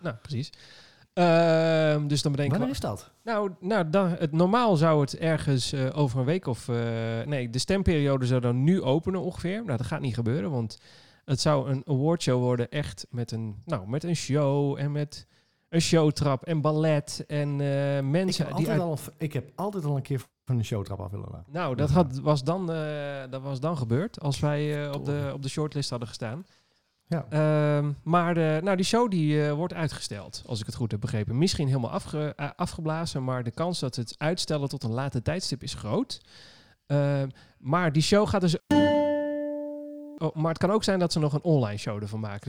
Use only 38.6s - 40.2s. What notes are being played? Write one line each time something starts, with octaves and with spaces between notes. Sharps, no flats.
D4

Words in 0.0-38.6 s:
Nou, precies. Ehm, dus dan bedenken Wanneer is dat? Nou, nou dan, het, normaal zou het ergens eh, over een week of... eh, nee, de stemperiode zou dan nu openen ongeveer. Nou, dat gaat niet gebeuren, want het zou een awardshow worden echt met een, nou, met een show en met een showtrap en ballet en eh, Ik mensen heb, die uit- al, ik heb altijd al een keer van een showtrap af willen laten. Nou, dat, had, was dan, dat was dan gebeurd als wij op, de, op de shortlist hadden gestaan. Ja. Ehm, maar de, nou, die show die, eh, wordt uitgesteld, als ik het goed heb begrepen. Misschien helemaal afge, eh, afgeblazen, maar de kans dat het uitstellen tot een later tijdstip is groot. Ehm, maar die show gaat dus.